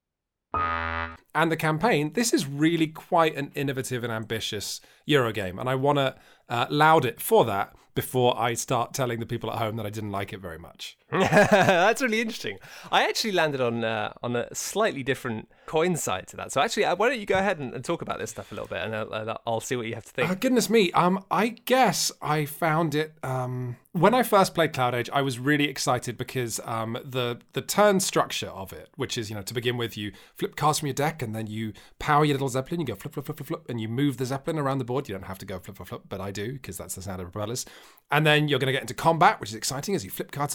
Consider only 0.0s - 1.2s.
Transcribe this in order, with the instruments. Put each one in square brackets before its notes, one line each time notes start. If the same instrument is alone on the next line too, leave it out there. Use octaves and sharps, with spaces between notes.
[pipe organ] E2 [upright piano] D#6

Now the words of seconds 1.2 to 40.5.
and the campaign, this is really quite an innovative and ambitious Euro game, and I want to uh, loud it for that before I start telling the people at home that I didn't like it very much. That's really interesting. I actually landed on uh, on a slightly different coin side to that. So actually, uh, why don't you go ahead and, and talk about this stuff a little bit, and I'll, I'll see what you have to think. Oh, goodness me. Um, I guess I found it. Um, when I first played Cloud Age, I was really excited because um, the the turn structure of it, which is you know to begin with, you flip cards from your deck and then you power your little zeppelin. You go flip flip flip flip flip, and you move the zeppelin around the board. You don't have to go flip flip flip, but I do because that's the sound of propellers. And then you're going to get into combat, which is exciting as you flip cards